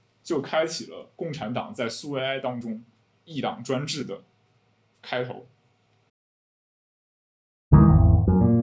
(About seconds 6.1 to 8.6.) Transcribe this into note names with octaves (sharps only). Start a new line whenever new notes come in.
D2 D#3 E3 G#3
G#1 E2
F#2
A#2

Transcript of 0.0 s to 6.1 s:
就开启了共产党在苏维埃当中一党专制的开头。